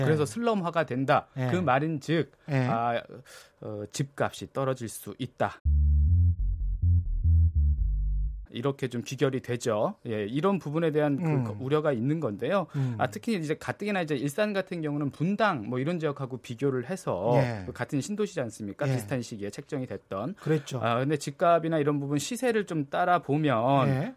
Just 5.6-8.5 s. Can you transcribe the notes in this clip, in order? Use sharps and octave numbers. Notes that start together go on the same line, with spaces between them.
D2
F2
F#1
F#1
F2
D#1
E2
D2
G1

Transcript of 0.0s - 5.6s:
그래서 슬럼화가 된다. 예. 그 말인즉 예. 아, 어, 집값이 떨어질 수 있다.